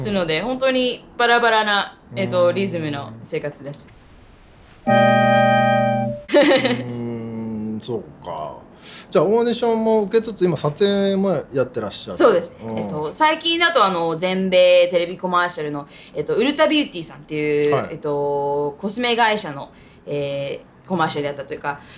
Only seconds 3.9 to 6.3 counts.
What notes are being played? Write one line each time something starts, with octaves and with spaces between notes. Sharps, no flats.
B2 G#3 A#3 D5 D#5 G5